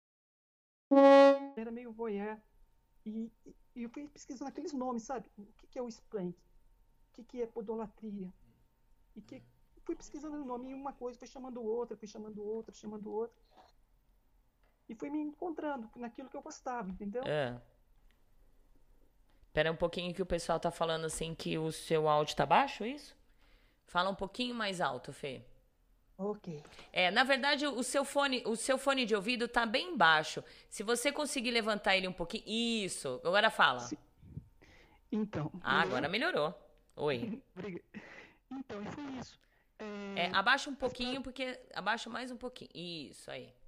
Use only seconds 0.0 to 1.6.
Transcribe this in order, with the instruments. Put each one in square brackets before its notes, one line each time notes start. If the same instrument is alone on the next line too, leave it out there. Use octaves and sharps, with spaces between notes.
[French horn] C#4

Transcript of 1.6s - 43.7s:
era meio voyeur. E, e eu fui pesquisando aqueles nomes, sabe? O que, que é o spank? O que, que é podolatria? E que fui pesquisando o nome e uma coisa foi chamando outra, fui chamando outra, chamando outra. E fui me encontrando naquilo que eu gostava, entendeu? É. Pera um pouquinho que o pessoal tá falando assim que o seu áudio tá baixo, é isso? Fala um pouquinho mais alto, Fê. Ok. É, na verdade, o seu fone, o seu fone de ouvido tá bem baixo. Se você conseguir levantar ele um pouquinho. Isso, agora fala. Sim. Então. Ah, agora melhorou. Oi. então, foi isso. É... é, abaixa um pouquinho, porque. Abaixa mais um pouquinho. Isso, aí.